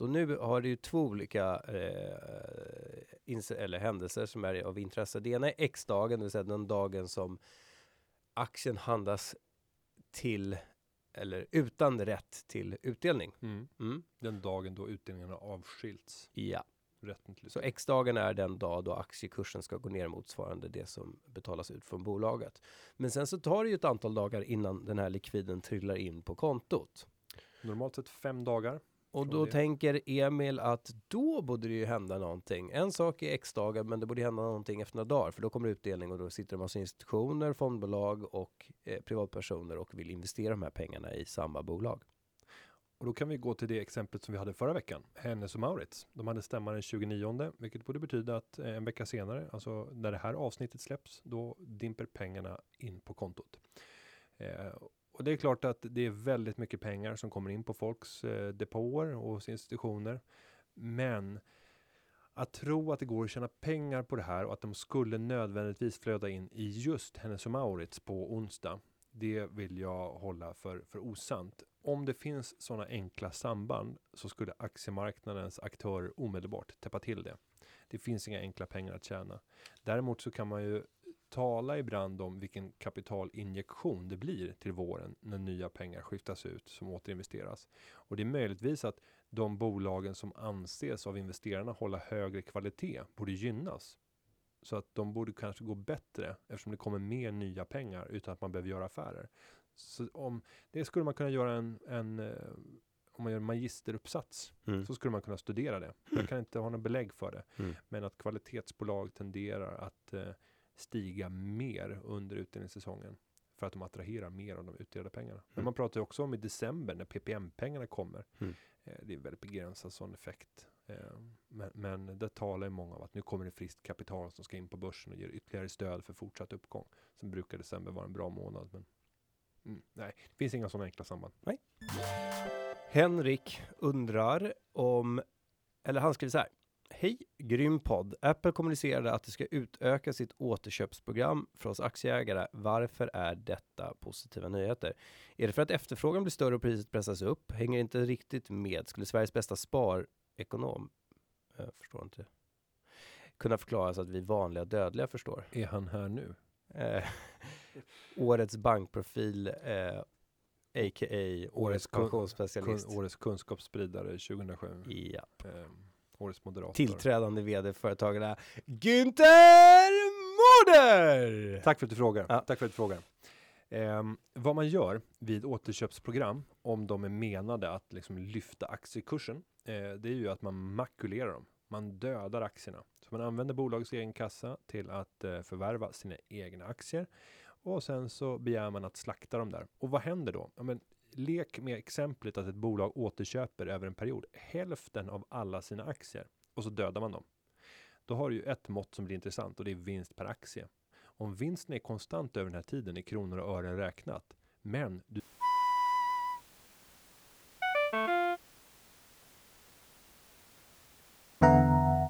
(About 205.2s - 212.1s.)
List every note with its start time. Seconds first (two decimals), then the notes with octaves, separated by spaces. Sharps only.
205.41 B5
207.62 F#5
207.75 D5
207.93 A3
208.07 F4
211.41 E2 D3 B3 E5 F#5 A#5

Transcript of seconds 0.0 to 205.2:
Och nu har det ju två olika eh, eller händelser som är av intresse. Det ena är X-dagen, det vill säga den dagen som aktien handlas till eller utan rätt till utdelning. Mm. Mm. Den dagen då utdelningarna avskilts. Ja, Rätten till så X-dagen är den dag då aktiekursen ska gå ner motsvarande det som betalas ut från bolaget. Men sen så tar det ju ett antal dagar innan den här likviden trillar in på kontot. Normalt sett fem dagar. Och då det. tänker Emil att då borde det ju hända någonting. En sak är X-dagar, men det borde hända någonting efter några dagar, för då kommer utdelning och då sitter en massa institutioner, fondbolag och eh, privatpersoner och vill investera de här pengarna i samma bolag. Och då kan vi gå till det exemplet som vi hade förra veckan. Hennes och Maurits. De hade stämma den 29, vilket borde betyda att eh, en vecka senare, alltså när det här avsnittet släpps, då dimper pengarna in på kontot. Eh, och det är klart att det är väldigt mycket pengar som kommer in på folks eh, depåer och institutioner. Men att tro att det går att tjäna pengar på det här och att de skulle nödvändigtvis flöda in i just Hennes och Maurits på onsdag. Det vill jag hålla för, för osant. Om det finns sådana enkla samband så skulle aktiemarknadens aktörer omedelbart täppa till det. Det finns inga enkla pengar att tjäna. Däremot så kan man ju tala ibland om vilken kapitalinjektion det blir till våren när nya pengar skiftas ut som återinvesteras. Och det är möjligtvis att de bolagen som anses av investerarna hålla högre kvalitet borde gynnas. Så att de borde kanske gå bättre eftersom det kommer mer nya pengar utan att man behöver göra affärer. Så om det skulle man kunna göra en, en eh, om man gör en magisteruppsats Mm. så skulle man kunna studera det. Jag kan inte ha något belägg för det. Mm. Men att kvalitetsbolag tenderar att eh, stiga mer under utdelningssäsongen för att de attraherar mer av de utdelade pengarna. Men Mm. man pratar ju också om i december när PPM-pengarna kommer. Mm. Eh, det är väldigt begränsad sån effekt. Eh, men, men det talar ju många om att nu kommer det friskt kapital som ska in på börsen och ger ytterligare stöd för fortsatt uppgång. Sen brukar december vara en bra månad. Men mm, nej, det finns inga sådana enkla samband. Henrik undrar om, eller han skriver så här. Hej, grym podd. Apple kommunicerade att det ska utöka sitt återköpsprogram för oss aktieägare. Varför är detta positiva nyheter? Är det för att efterfrågan blir större och priset pressas upp? Hänger inte riktigt med. Skulle Sveriges bästa sparekonom, jag förstår inte, kunna förklara så att vi vanliga dödliga förstår? Är han här nu? Eh, årets bankprofil, eh, a.k.a. årets pensionsspecialist. Kun, årets kunskapsspridare 2007. Ja. Eh, årets moderator. Tillträdande vd företagare Günther Mårder! Tack för att du frågar. Ja. Tack för att du frågar. Ehm, vad man gör vid återköpsprogram, om de är menade att liksom lyfta aktiekursen, eh, det är ju att man makulerar dem. Man dödar aktierna. Så man använder bolagets egen kassa till att eh, förvärva sina egna aktier. Och sen så begär man att slakta dem där. Och vad händer då? Ja, men, lek med exemplet att ett bolag återköper över en period hälften av alla sina aktier. Och så dödar man dem. Då har du ju ett mått som blir intressant och det är vinst per aktie. Om vinsten är konstant över den här tiden i kronor och ören räknat, men du